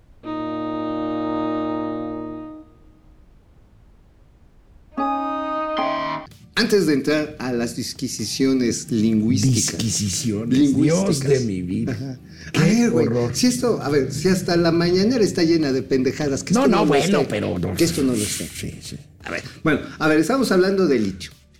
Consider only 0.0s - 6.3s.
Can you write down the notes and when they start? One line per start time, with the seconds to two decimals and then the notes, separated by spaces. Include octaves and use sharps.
0.24 A#2 D#4
4.97 C#4 D#4 G#5 D#6
5.78 D#2 C#4 E5 G5 C6